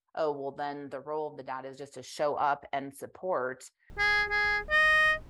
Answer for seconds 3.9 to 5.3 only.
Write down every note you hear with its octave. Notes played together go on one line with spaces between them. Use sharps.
G#4
G#4
D#5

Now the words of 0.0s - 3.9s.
oh well then the role of the dad is just to show up and support